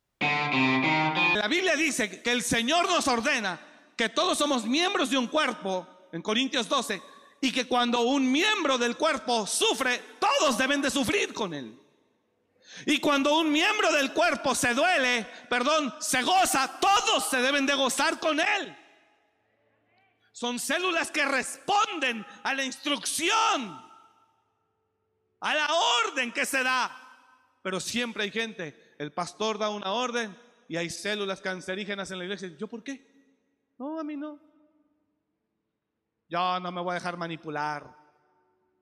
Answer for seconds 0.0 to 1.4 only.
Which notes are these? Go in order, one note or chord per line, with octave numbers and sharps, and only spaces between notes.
D3
C3
D#3
F3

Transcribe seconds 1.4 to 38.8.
la Biblia dice que el Señor nos ordena que todos somos miembros de un cuerpo, en Corintios 12, y que cuando un miembro del cuerpo sufre, todos deben de sufrir con él. Y cuando un miembro del cuerpo se duele, perdón, se goza, todos se deben de gozar con él. Son células que responden a la instrucción, a la orden que se da. Pero siempre hay gente, el pastor da una orden y hay células cancerígenas en la iglesia. ¿Yo por qué? No, a mí no. Yo no me voy a dejar manipular.